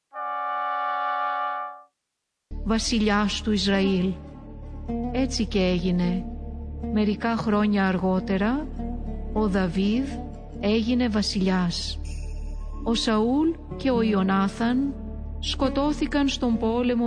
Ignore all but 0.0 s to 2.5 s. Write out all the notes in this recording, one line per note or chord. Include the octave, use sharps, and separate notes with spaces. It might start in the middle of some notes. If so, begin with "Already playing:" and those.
C#4 D5 F#5